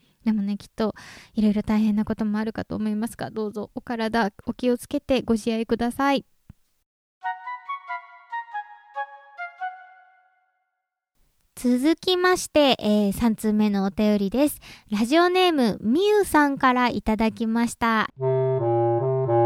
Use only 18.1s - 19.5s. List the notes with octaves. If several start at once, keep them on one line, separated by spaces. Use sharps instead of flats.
C3
A#2
C3
A#2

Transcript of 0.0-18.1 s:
でもねきっといろいろ大変なこともあるかと思いますがどうぞお体お気をつけてご自愛ください 続きまして、えー、3通目のお便りです。ラジオネーム、みゆさんからいただきました。